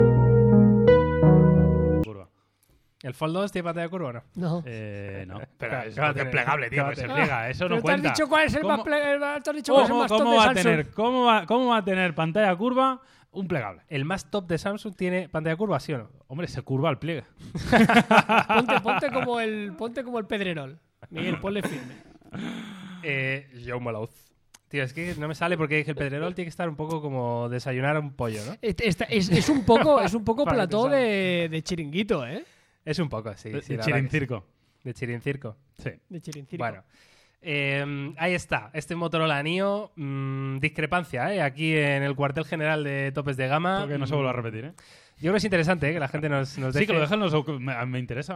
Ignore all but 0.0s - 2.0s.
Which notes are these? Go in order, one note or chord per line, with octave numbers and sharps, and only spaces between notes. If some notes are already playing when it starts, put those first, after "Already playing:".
Already playing: B1 B2 G#3 A#4
B1
B2 G#3
D#2 B4
D#3 F#3
D#2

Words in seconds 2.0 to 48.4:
curva. ¿El Fold 2 tiene pantalla curva o no? No. Eh, no. Pero es, ¿qué va a porque es tener? plegable, ¿Qué tío, que se pliega. Eso no te has cuenta. dicho cuál es el ¿Cómo- más ple- el más- te has dicho cuál es el ¿Cómo, más top cómo de va a Samsung. tener, cómo, va, ¿Cómo va a tener pantalla curva un plegable? ¿El más top de Samsung tiene pantalla curva, sí o no? Hombre, se curva al pliegue. Ponte, ponte como el, ponte como el Pedrerol. Miguel, ponle firme. Eh, Jaume Lauz. Tío, es que no me sale porque el pedrerol tiene que estar un poco como desayunar un pollo, ¿no? Esta- es, es un poco, es un poco Para plató de, de chiringuito, ¿eh? Es un poco, sí. De- sí, de la verdad que sí. chirincirco. De chirincirco. Sí. De chirincirco. Bueno. Eh, ahí está, este Motorola Neo, mm, discrepancia, ¿eh? Aquí en el cuartel general de topes de gama. Creo que no se vuelva a repetir, ¿eh? Yo creo que es interesante ¿eh? que la gente nos, nos Sí, que lo dejen los... Me, me interesa.